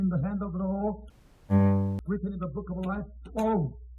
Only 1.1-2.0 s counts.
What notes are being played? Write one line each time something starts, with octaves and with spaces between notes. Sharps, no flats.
G2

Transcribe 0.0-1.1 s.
in the hand of the Lord,